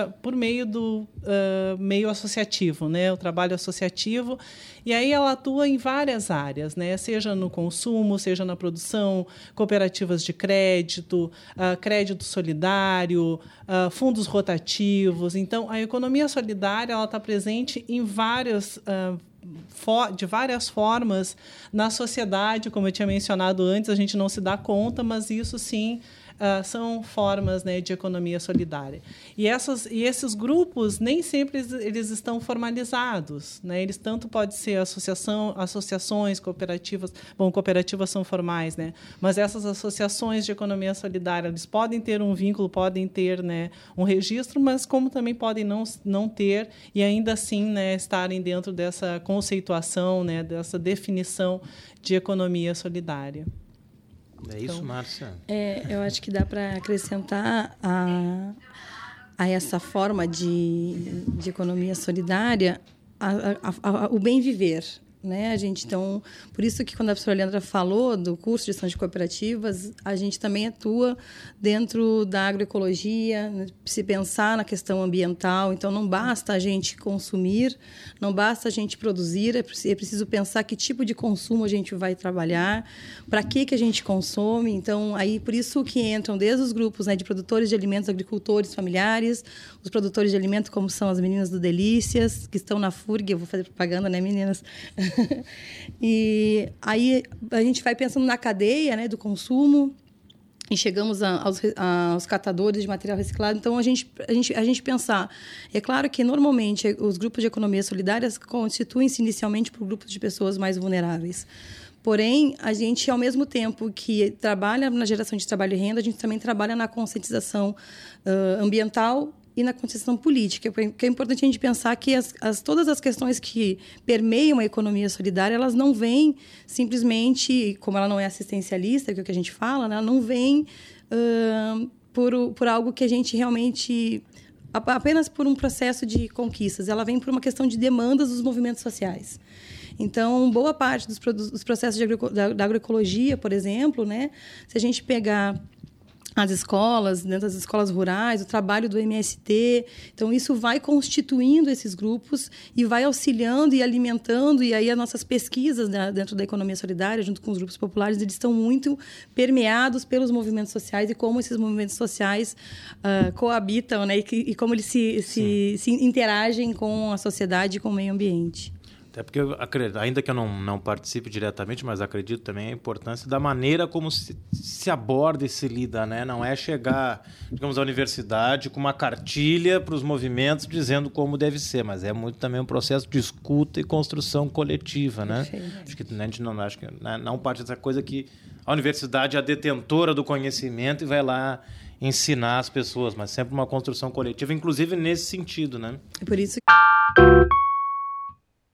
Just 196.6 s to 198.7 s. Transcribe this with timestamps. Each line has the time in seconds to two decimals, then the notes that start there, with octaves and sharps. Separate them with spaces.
196.68 A5 D6 F6 G6
197.16 C#2 F4 F#4 B4 E6 G6
197.51 C#6